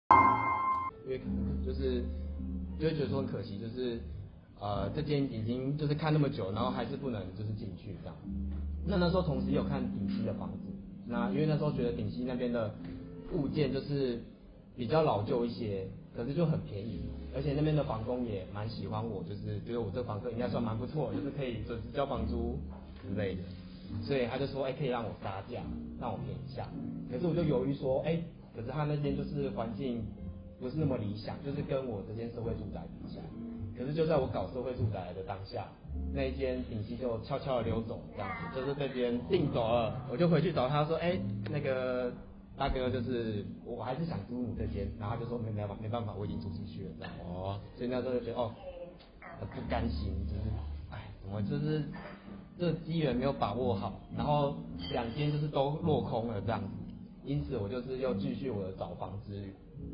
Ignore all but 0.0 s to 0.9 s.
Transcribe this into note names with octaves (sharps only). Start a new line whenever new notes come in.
C6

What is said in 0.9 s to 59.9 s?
因为可能就是就会觉得说很可惜，就是呃这间已经就是看那么久，然后还是不能就是进去这样。那那时候同时有看顶溪的房子，那因为那时候觉得顶溪那边的物件就是比较老旧一些。可是就很便宜，而且那边的房东也蛮喜欢我，就是觉得我这房客应该算蛮不错，就是可以准时交房租之类的，所以他就说，哎、可以让我杀价，让我便宜一下。可是我就犹豫说，哎、可是他那边就是环境不是那么理想，就是跟我这间社会住宅比起来。可是就在我搞社会住宅的当下，那一间顶溪就悄悄的溜走，这样子，就是被别人订走了。我就回去找他说，哎、那个。大哥，就是我还是想租你这间，然后他就说没没办法，没办法，我已经租出去了，这样。哦。所以那时候就觉得哦，很不甘心，就是，哎，怎么就是这机缘没有把握好，然后两间就是都落空了这样子，因此我就是又继续我的找房之旅。